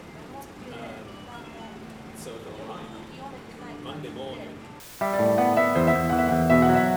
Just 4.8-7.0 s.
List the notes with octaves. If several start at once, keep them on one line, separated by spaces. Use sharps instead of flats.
G3 E5
D5
A2
D5
B3 F#5
B3 E5
E2 C5
E5
E2
E3 F#5
E5
E2 F#5
B2 E5
F#5
F#3
E5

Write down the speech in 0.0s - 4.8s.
Um, so I thought, right, Monday morning,